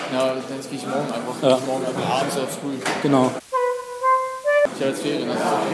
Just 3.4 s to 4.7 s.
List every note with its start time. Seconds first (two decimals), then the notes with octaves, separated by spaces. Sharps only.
3.52 C5
3.56 B4
4.00 C5
4.45 D5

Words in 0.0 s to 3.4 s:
Ja, sonst gehe ich morgen einfach. Ja. Morgen einfach abends oder früh. Genau.